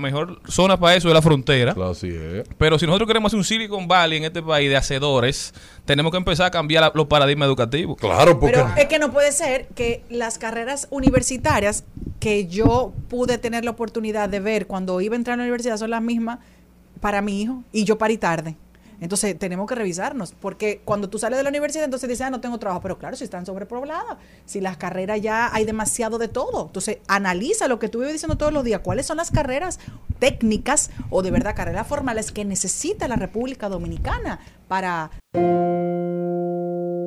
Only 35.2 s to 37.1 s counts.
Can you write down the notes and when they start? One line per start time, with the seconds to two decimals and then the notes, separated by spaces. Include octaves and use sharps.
35.34 F3 F4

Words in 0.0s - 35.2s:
mejor zona para eso es la frontera. Así es. Pero si nosotros queremos hacer un Silicon Valley en este país de hacedores, tenemos que empezar a cambiar la- los paradigmas educativos. Claro, porque... Pero es que no puede ser que las carreras universitarias que yo pude tener la oportunidad de ver cuando iba a entrar a la universidad son las mismas para mi hijo y yo parí tarde. Entonces tenemos que revisarnos, porque cuando tú sales de la universidad, entonces dices, ah, no tengo trabajo, pero claro, si están sobrepobladas, si las carreras ya hay demasiado de todo. Entonces analiza lo que tú vives diciendo todos los días, cuáles son las carreras técnicas o de verdad carreras formales que necesita la República Dominicana para